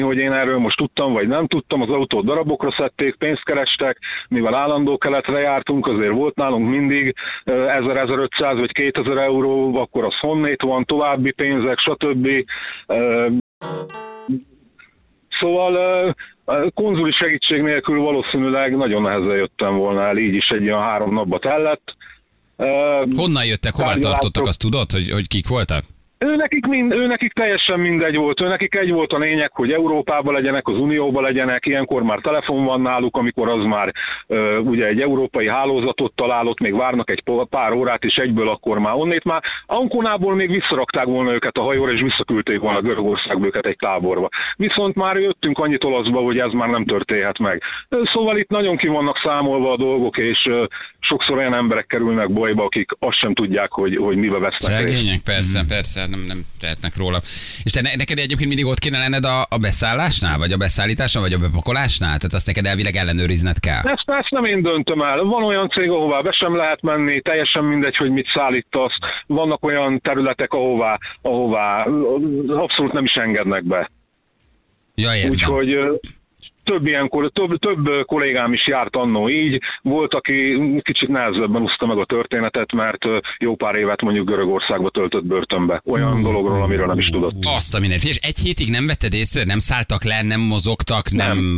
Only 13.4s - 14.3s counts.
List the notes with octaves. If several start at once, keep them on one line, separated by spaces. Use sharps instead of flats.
F#2 D#3 E3 C#4 E4
A3 G4